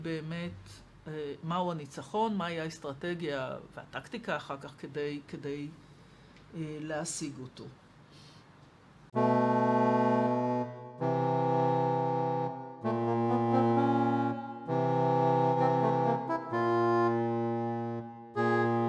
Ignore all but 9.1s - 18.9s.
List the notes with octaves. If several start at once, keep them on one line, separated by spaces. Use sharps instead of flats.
B2 A3
C3 E3
A#2 A3
A#3
B3
C4
C#4
C3 E3
C4
A3
A#3
E4
A#2 F4
A#2 G#4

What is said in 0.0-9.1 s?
באמת, מהו הניצחון, מהי האסטרטגיה והטקטיקה אחר כך כדי, כדי להשיג אותו.